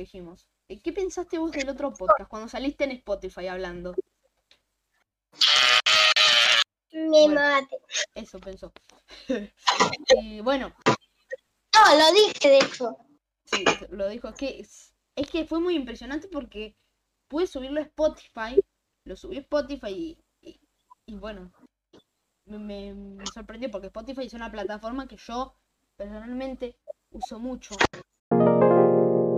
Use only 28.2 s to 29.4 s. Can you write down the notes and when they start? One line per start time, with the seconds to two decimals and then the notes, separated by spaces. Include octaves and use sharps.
28.31 C3 F3 A#3 F4 G#4
28.40 D#5
28.46 A#4 D5
28.61 G#4 C5
28.71 F4
28.77 G4